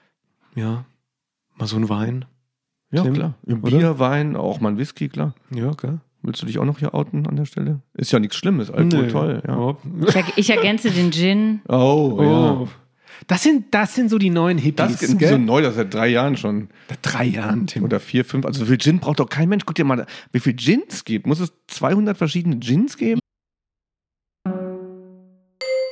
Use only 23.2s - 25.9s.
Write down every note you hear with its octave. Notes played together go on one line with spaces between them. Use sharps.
F#3
C5